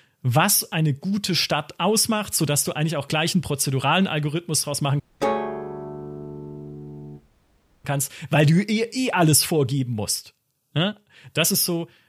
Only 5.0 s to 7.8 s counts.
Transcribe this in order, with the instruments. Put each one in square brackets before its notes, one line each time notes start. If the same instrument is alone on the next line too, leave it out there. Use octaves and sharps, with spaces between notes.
[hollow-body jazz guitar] D2 G3 A3 G#4 C#5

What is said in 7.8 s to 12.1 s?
kannst, weil du eh, eh alles vorgeben musst. Ne? Das ist so